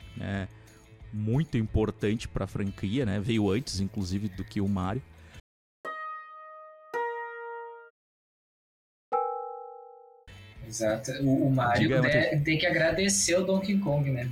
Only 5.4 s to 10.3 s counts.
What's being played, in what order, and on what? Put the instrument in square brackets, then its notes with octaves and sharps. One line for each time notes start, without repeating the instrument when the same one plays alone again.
[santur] D#5
A#4
[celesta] A#4 B4 G5 G#5 E6